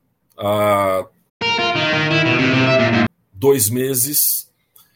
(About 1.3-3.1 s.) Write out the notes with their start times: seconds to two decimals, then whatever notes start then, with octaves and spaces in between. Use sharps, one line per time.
1.42 A#4
1.59 F4
1.75 D#3
1.93 D#3
2.11 E4
2.26 B2
2.39 C3
2.54 C3
2.67 E5
2.80 A#2
2.93 G#2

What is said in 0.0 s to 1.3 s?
há